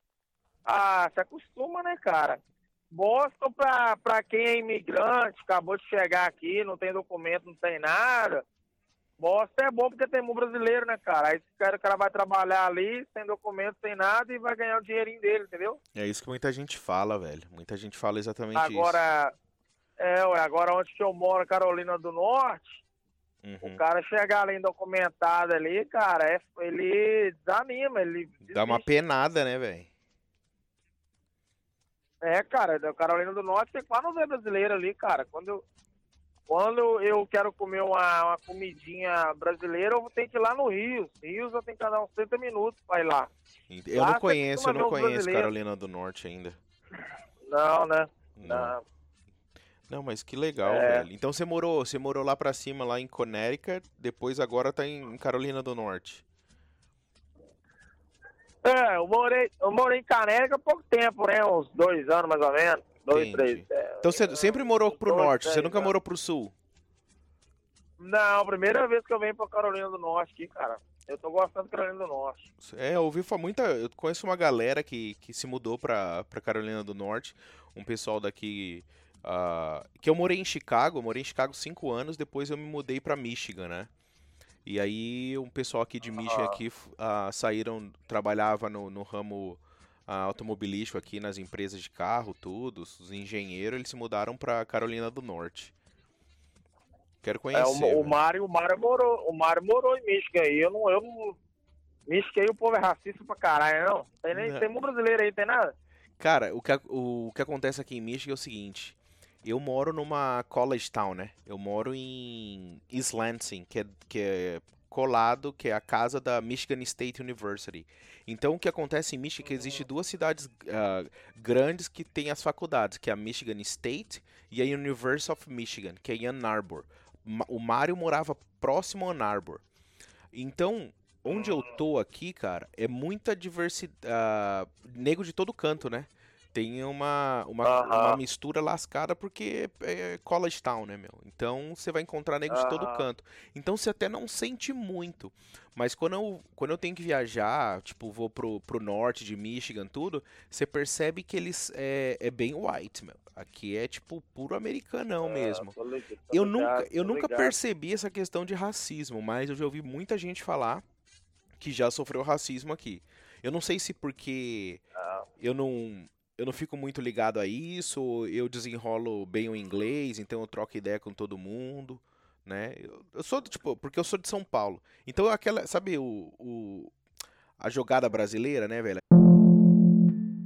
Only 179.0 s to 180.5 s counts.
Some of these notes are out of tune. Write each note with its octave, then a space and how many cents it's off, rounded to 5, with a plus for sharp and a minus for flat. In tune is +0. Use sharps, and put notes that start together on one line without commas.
F3 +0 A3 -25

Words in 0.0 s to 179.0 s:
Ah, se acostuma, né, cara? Boston, pra, pra quem é imigrante, acabou de chegar aqui, não tem documento, não tem nada. Boston é bom porque tem muito brasileiro, né, cara? Aí o cara, o cara vai trabalhar ali, sem documento, sem nada, e vai ganhar o dinheirinho dele, entendeu? É isso que muita gente fala, velho. Muita gente fala exatamente agora, isso. É, ué, agora onde que eu moro, Carolina do Norte, Uhum. o cara chegar ali indocumentado ali, cara, é, ele desanima, ele... Dá uma penada, né, velho? É, cara, da Carolina do Norte tem quase não vê brasileiro ali, cara. Quando eu, quando eu quero comer uma, uma comidinha brasileira, eu tenho que ir lá no Rio. Rios eu tenho que dar uns 30 minutos pra ir lá. Eu Lá não conheço, eu não conheço. Carolina do Norte ainda. Não, né? Não. Não. Não, mas que legal, É. velho. Então você morou, você morou lá pra cima, lá em Connecticut, depois agora tá em Carolina do Norte. É, eu morei, eu morei em Caneca há pouco tempo, né? Uns dois anos mais ou menos. Dois, Entendi. três. é. Então você sempre morou pro dois, norte, você três nunca anos. morou pro sul. Não, primeira vez que eu venho pra Carolina do Norte aqui, cara. Eu tô gostando de Carolina do Norte. É, eu ouvi muita. Eu conheço uma galera que, que se mudou pra, pra Carolina do Norte. Um pessoal daqui. ah, que eu morei em Chicago, eu morei em Chicago cinco anos, depois eu me mudei pra Michigan, né? E aí um pessoal aqui de Michigan Ah. aqui ah, saíram, trabalhava no, no ramo ah, automobilístico aqui nas empresas de carro, tudo, os engenheiros, eles se mudaram pra Carolina do Norte. Quero É, conhecer. o, o velho. Mário, o Mário morou, o Mário morou em Michigan aí. Eu não, eu não. Michigan aí o povo é racista pra caralho, não. Tem nem Não. tem muito brasileiro aí, tem nada. Cara, o que, a- o, que acontece aqui em Michigan é o seguinte. Eu moro numa college town, né? Eu moro em East Lansing, que é, que é colado, que é a casa da Michigan State University. Então, o que acontece em Michigan é que existe duas cidades ah, grandes que têm as faculdades, que é a Michigan State e a University of Michigan, que é Ann Arbor. O Mário morava próximo a Ann Arbor. Então, onde eu tô aqui, cara, é muita diversidade. nego de todo canto, né? Tem uma, uma, Aham. uma mistura lascada porque é college town, né, meu? Então você vai encontrar nego de todo canto. Então você até não sente muito. Mas quando eu, quando eu tenho que viajar, tipo, vou pro, pro norte de Michigan, tudo, você percebe que eles é, é bem white, meu. Aqui é tipo puro americanão mesmo. É, tô lig- tô Eu ligado, nunca, eu nunca ligado. percebi essa questão de racismo, mas eu já ouvi muita gente falar que já sofreu racismo aqui. Eu não sei se porque Ah, eu não, eu não fico muito ligado a isso, eu desenrolo bem o inglês, então eu troco ideia com todo mundo, né? Eu, eu sou, tipo, porque eu sou de São Paulo. Então aquela, sabe o, o- a jogada brasileira, né, velho?